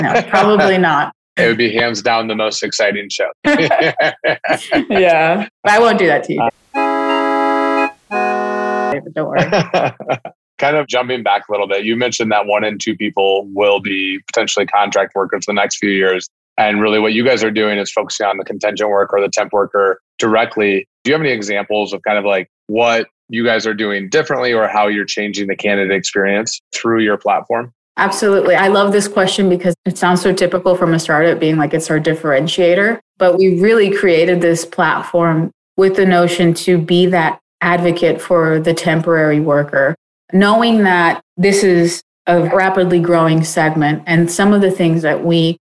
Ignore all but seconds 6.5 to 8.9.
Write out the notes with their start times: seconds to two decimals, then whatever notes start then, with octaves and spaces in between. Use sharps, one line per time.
6.74 C#4 E4 G#4 G#5
7.09 A#5
7.77 G#5
8.11 G#3 B3 F#4 G#5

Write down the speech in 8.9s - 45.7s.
David. Don't worry. kind of jumping back a little bit, you mentioned that one in two people will be potentially contract workers the next few years. And really, what you guys are doing is focusing on the contingent worker or the temp worker directly. Do you have any examples of kind of like what you guys are doing differently or how you're changing the candidate experience through your platform? Absolutely. I love this question because it sounds so typical from a startup being like it's our differentiator. But we really created this platform with the notion to be that advocate for the temporary worker, knowing that this is a rapidly growing segment and some of the things that we